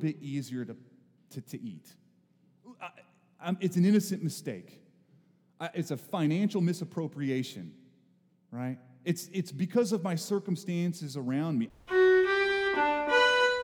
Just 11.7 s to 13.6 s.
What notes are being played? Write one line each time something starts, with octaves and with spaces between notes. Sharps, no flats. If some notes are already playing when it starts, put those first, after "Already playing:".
F#4
G4
D4
B4 B5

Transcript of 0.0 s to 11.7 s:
bit easier to, to, to eat. I, it's an innocent mistake. I, it's a financial misappropriation, right? It's, it's because of my circumstances around me.